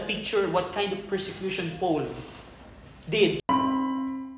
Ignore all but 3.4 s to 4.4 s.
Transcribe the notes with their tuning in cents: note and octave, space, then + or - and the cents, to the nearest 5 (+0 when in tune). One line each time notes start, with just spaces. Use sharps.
C4 +25 B5 +10